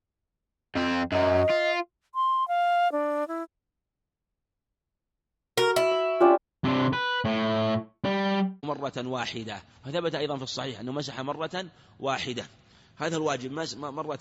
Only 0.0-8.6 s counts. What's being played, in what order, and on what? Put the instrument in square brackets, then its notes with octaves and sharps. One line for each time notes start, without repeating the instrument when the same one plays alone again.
[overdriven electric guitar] F2 C4
[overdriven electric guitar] F#2 F#3 [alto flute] D#5
[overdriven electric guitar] F4
[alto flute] C6
F5
D4
E4
[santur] F#4 [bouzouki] A#4
[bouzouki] E4
[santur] E5
[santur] C#4 D4 G4 [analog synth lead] F4
[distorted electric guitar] C3 D4
B4
A2
G3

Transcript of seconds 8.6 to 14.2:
مرة واحدة. وثبت أيضا في الصحيح أنه مسح مرة واحدة. هذا الواجب مرة